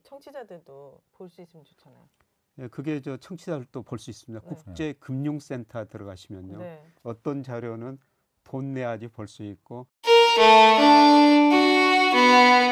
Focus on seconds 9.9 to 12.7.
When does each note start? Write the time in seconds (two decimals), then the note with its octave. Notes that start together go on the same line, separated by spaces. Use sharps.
10.06 A#4
10.39 A3
10.79 D4
11.52 F#4
12.15 B3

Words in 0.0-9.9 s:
청취자들도 볼수 있으면 좋잖아요. 예, 그게 저 청취자들 도볼수 있습니다. 네. 국제금융센터 들어가시면요. 네. 어떤 자료는 돈 내야지 볼수 있고